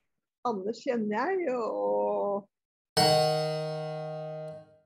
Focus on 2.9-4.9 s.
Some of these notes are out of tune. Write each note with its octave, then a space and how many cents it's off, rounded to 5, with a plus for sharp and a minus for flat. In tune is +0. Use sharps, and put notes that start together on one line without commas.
D#3 +0 F#5 +5